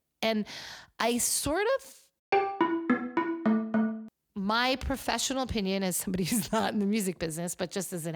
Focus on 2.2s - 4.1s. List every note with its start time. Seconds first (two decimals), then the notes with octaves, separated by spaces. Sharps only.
2.32 G4 G5
2.61 E4
2.90 B3
3.17 E4
3.46 A3
3.74 A3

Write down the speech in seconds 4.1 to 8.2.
my professional opinion as somebody who's not in the music business but just as an